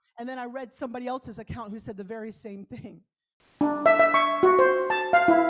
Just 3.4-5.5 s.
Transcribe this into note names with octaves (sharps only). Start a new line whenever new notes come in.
D4
E5
E5
C#6
F#4
C5
A5
F5
E4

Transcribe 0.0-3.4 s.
And then I read somebody else's account who said the very same thing.